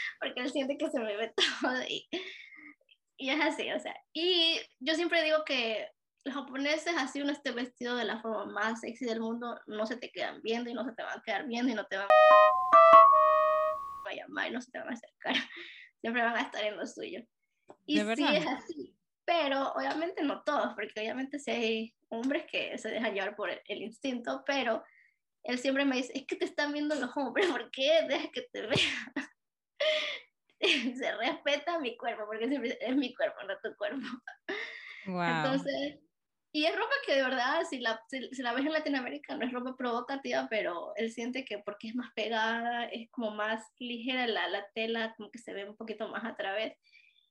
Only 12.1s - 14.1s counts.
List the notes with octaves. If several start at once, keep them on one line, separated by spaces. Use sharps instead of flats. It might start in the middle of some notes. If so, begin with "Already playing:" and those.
Already playing: D#5 F#5
C6
E5 D6
C#6
D#5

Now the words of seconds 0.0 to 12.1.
porque él siente que se me ve todo y, y es así, o sea, y yo siempre digo que los japoneses, así uno esté vestido de la forma más sexy del mundo, no se te quedan viendo y no se te van a quedar viendo y no te van